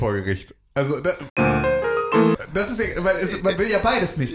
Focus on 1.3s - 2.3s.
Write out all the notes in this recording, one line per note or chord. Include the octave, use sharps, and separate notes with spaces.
D2 A#2 F3 C5 D#7
C5
G#4 A#4
D#6
E3 A3 A#3 A4 C6 E7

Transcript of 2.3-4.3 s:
das ist ja, weil es, man will ja beides nicht.